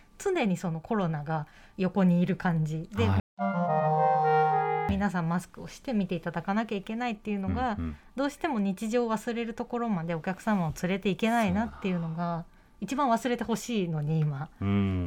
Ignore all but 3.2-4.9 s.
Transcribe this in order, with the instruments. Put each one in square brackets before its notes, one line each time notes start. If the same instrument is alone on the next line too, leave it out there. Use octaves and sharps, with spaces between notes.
[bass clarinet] G3 [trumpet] F5
[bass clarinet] F3
[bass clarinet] D#3 [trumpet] D#5
[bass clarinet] D#3
[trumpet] C5
A#4
G#4